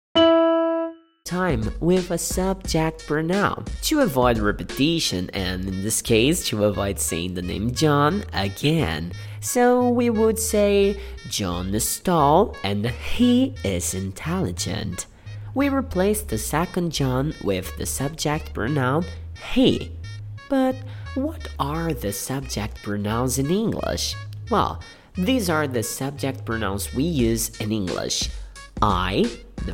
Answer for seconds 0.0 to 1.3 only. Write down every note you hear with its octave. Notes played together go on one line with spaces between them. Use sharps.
E4 F#7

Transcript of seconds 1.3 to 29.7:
time with a subject pronoun to avoid repetition and in this case to avoid saying the name John again. So we would say John is tall and he is intelligent. We replace the second John with the subject pronoun he. But what are the subject pronouns in English? Well, these are the subject pronouns we use in English. I, the